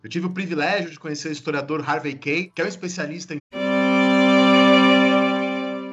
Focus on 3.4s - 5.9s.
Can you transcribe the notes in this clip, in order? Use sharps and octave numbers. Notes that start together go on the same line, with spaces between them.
G3 C4 D5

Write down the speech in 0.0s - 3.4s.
Eu tive o privilégio de conhecer o historiador Harvey Kay, que é um especialista em